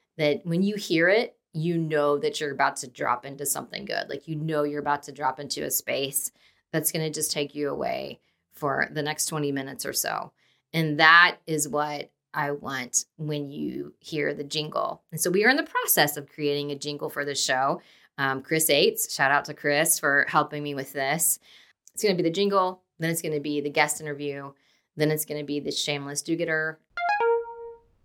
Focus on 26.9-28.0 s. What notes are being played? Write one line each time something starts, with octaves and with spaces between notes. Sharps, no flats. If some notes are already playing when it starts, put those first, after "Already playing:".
F5
G#5
A#4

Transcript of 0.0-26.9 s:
That when you hear it, you know that you're about to drop into something good. Like you know you're about to drop into a space that's going to just take you away for the next 20 minutes or so. And that is what I want when you hear the jingle. And so we are in the process of creating a jingle for the show. Um, Chris Ates, shout out to Chris for helping me with this. It's going to be the jingle, then it's going to be the guest interview, then it's going to be the shameless do-gooder